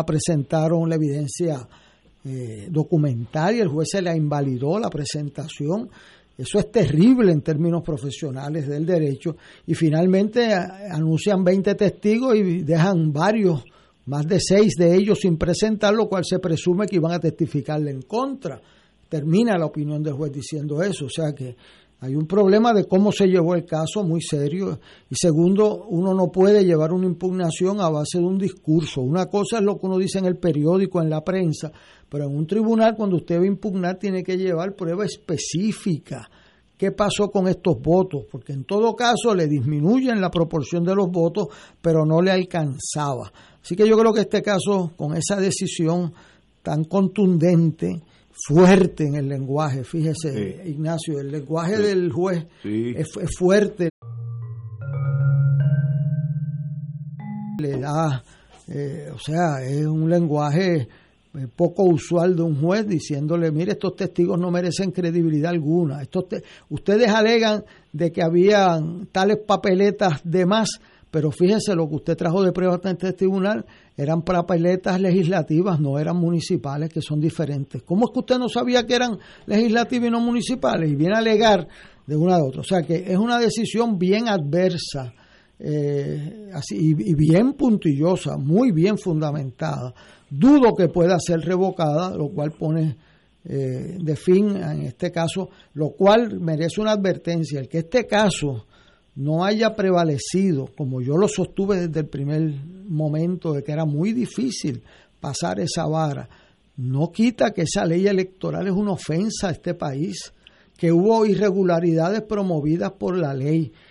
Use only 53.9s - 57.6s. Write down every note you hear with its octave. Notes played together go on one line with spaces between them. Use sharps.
A#2
G#2
C#3
B2
C#3
C#3
D#3
G#3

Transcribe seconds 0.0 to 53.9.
presentaron la evidencia eh, documental y el juez se la invalidó la presentación. Eso es terrible en términos profesionales del derecho. Y finalmente anuncian 20 testigos y dejan varios, más de seis de ellos sin presentar, lo cual se presume que iban a testificarle en contra. Termina la opinión del juez diciendo eso. O sea que hay un problema de cómo se llevó el caso muy serio. Y segundo, uno no puede llevar una impugnación a base de un discurso. Una cosa es lo que uno dice en el periódico, en la prensa, pero en un tribunal cuando usted va a impugnar tiene que llevar prueba específica. ¿Qué pasó con estos votos? Porque en todo caso le disminuyen la proporción de los votos, pero no le alcanzaba. Así que yo creo que este caso, con esa decisión tan contundente, fuerte en el lenguaje, fíjese Ignacio, el lenguaje del juez es, fuerte,